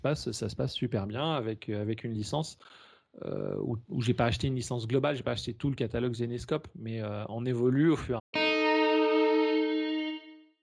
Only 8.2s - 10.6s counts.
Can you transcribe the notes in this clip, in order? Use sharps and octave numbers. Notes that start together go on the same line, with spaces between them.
D#4 A4